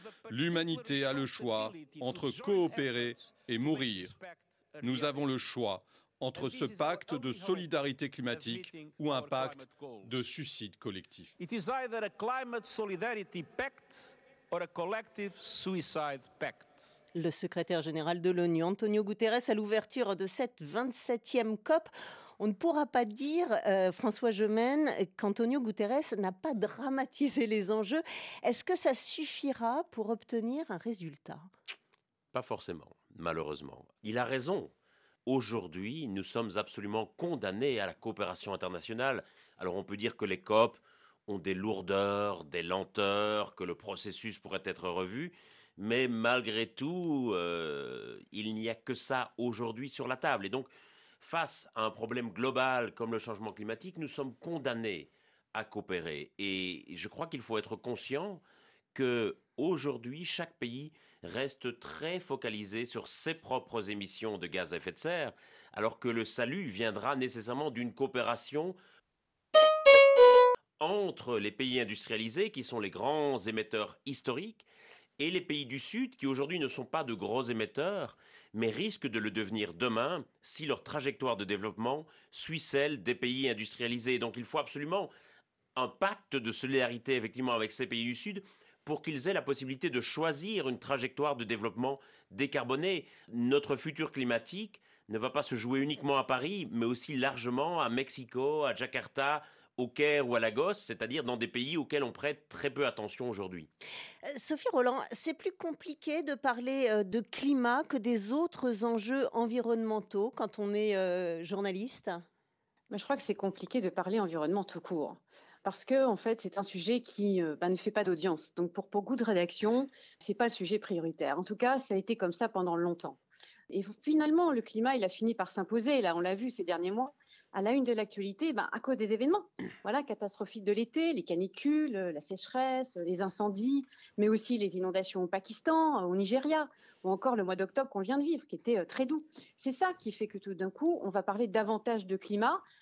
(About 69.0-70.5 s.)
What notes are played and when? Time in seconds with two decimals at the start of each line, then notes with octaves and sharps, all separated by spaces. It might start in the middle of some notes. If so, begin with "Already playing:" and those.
69.54 D#5
69.86 C#5
70.17 B4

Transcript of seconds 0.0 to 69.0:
L'humanité a le choix entre coopérer et mourir. Nous avons le choix entre ce pacte de solidarité climatique ou un pacte de suicide collectif. Le secrétaire général de l'ONU, Antonio Guterres, à l'ouverture de cette 27e COP, on ne pourra pas dire, euh, François Gemène, qu'Antonio Guterres n'a pas dramatisé les enjeux. Est-ce que ça suffira pour obtenir un résultat? Pas forcément, malheureusement. Il a raison. Aujourd'hui, nous sommes absolument condamnés à la coopération internationale. Alors on peut dire que les COP ont des lourdeurs, des lenteurs, que le processus pourrait être revu, mais malgré tout, euh, il n'y a que ça aujourd'hui sur la table. Et donc, face à un problème global comme le changement climatique, nous sommes condamnés à coopérer. Et je crois qu'il faut être conscient que aujourd'hui, chaque pays reste très focalisé sur ses propres émissions de gaz à effet de serre, alors que le salut viendra nécessairement d'une coopération